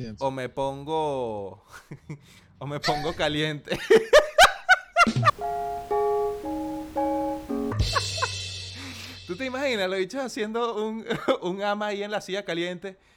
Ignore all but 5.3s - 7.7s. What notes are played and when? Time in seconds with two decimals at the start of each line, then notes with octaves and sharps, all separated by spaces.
5.38 G#4 F5 G#5
5.91 G#4 F5 G#5
6.43 D#4 C#5 G#5
6.95 D#4 C#5 G#5
7.49 A#3 C#4 G#4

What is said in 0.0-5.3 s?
o me pongo, o me pongo caliente?